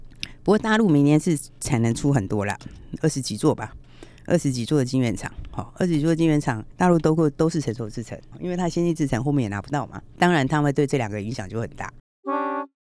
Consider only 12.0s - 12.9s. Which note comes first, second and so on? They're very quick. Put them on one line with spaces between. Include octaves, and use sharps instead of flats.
G4 C#4 D4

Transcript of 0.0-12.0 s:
不过大陆明年是产能出很多啦，二十几座吧。二十几座的晶圆厂，好，二十几座的晶圆厂，大陆都过都是成熟制程，因为它先进制程后面也拿不到嘛。当然，他们对这两个影响就很大。